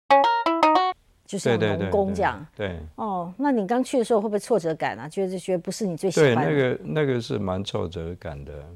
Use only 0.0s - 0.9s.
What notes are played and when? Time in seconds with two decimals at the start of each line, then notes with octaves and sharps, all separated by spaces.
0.10 C#4
0.24 A#4
0.46 E4
0.63 D#4
0.75 F#4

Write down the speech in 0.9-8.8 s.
就是农工这样，对哦，那你刚去的时候会不会挫折感啊？觉得觉得不是你最喜欢的？对，那个那个是蛮挫折感的，